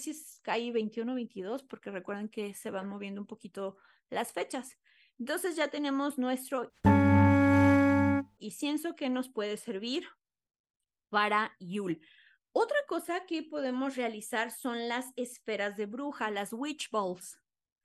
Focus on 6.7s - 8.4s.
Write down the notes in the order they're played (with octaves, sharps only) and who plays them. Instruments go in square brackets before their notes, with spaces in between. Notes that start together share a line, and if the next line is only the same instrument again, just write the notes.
[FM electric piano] G2 G#3 A5 [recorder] C#4